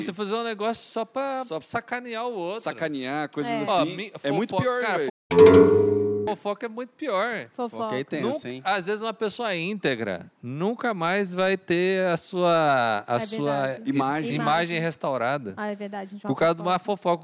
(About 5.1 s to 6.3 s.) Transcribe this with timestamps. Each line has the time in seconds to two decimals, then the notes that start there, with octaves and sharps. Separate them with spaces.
5.31 F2
5.38 G2
5.46 F#2
5.54 G#2